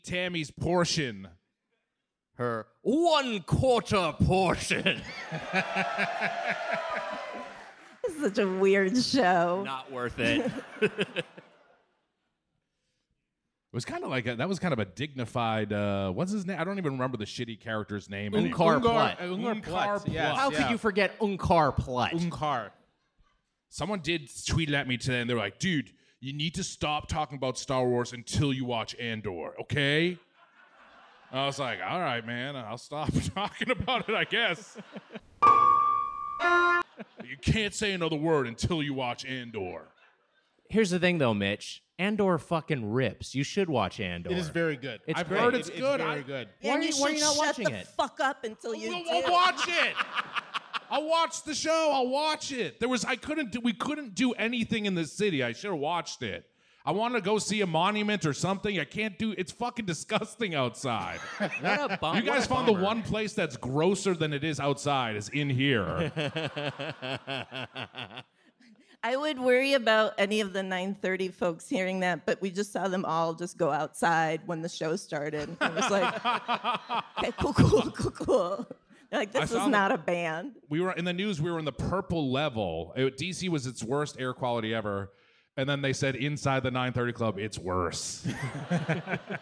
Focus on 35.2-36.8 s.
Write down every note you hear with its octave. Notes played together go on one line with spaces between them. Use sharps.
C#6 D6
F4